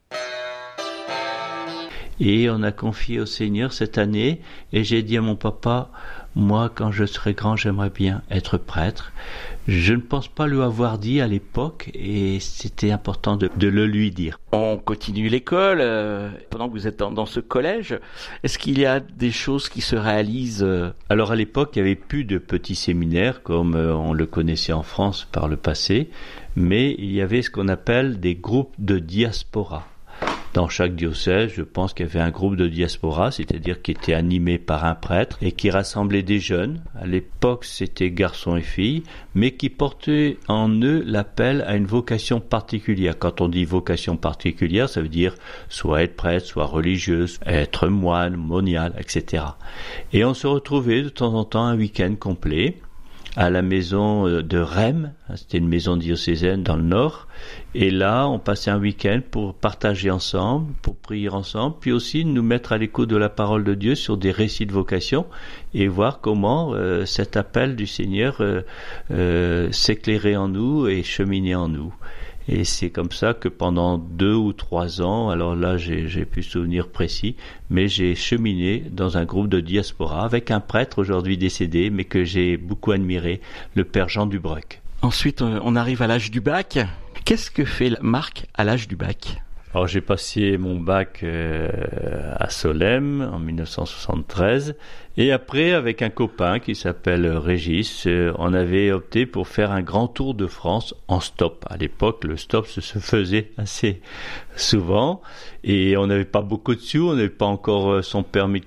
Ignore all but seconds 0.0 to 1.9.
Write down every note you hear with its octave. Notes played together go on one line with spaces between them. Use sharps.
B2 D#5
E4 G4 D5
A2 C3 E3
E3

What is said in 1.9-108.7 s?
Et on a confié au Seigneur cette année, et j'ai dit à mon papa, moi, quand je serai grand, j'aimerais bien être prêtre. Je ne pense pas lui avoir dit à l'époque et c'était important de, de, le lui dire. On continue l'école. Euh, pendant que vous êtes dans, dans ce collège, est-ce qu'il y a des choses qui se réalisent euh... Alors à l'époque, il n'y avait plus de petits séminaires comme euh, on le connaissait en France par le passé, mais il y avait ce qu'on appelle des groupes de diaspora dans chaque diocèse, je pense qu'il y avait un groupe de diaspora, c'est-à-dire qui était animé par un prêtre et qui rassemblait des jeunes. À l'époque, c'était garçons et filles, mais qui portaient en eux l'appel à une vocation particulière. Quand on dit vocation particulière, ça veut dire soit être prêtre, soit religieuse, être moine, monial, etc. Et on se retrouvait de temps en temps un week-end complet à la maison euh, de Rem, c'était une maison diocésaine dans le nord, et là on passait un week-end pour partager ensemble, pour prier ensemble, puis aussi nous mettre à l'écoute de la parole de Dieu sur des récits de vocation et voir comment euh, cet appel du Seigneur euh, s'éclairait en nous et cheminait en nous. Et c'est comme ça que pendant deux ou trois ans, alors là j'ai plus souvenir précis, mais j'ai cheminé dans un groupe de diaspora avec un prêtre aujourd'hui décédé, mais que j'ai beaucoup admiré, le père Jean Dubreuc. Ensuite, euh, on arrive à l'âge du bac. Qu'est-ce que fait Marc à l'âge du bac? Alors j'ai passé mon bac euh, à Solem en 1973 et après avec un copain qui s'appelle Régis, euh, on avait opté pour faire un grand tour de France en stop. À l'époque, le stop se faisait assez souvent et on n'avait pas beaucoup de sous, on n'avait pas encore euh, son permis de